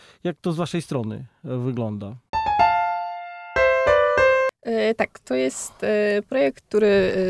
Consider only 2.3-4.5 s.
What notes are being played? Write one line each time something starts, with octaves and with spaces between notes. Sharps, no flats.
A5
G#5
F5 A5
C5 E5
B4 D5
C5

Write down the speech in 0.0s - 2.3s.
jak to z Waszej strony wygląda?